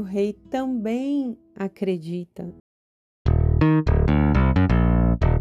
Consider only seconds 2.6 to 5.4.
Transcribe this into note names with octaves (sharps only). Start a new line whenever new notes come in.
D#1
D#3
D1
D2
C2
F#2
A#1
D#1